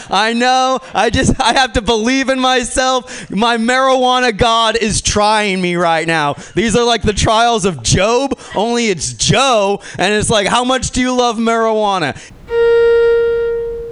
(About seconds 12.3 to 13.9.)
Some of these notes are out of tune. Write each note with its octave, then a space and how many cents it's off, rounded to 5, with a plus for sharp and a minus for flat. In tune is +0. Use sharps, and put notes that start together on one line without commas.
A#4 +0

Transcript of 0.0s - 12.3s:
I know. I just I have to believe in myself. My marijuana god is trying me right now. These are like the trials of Job, only it's Joe and it's like how much do you love marijuana?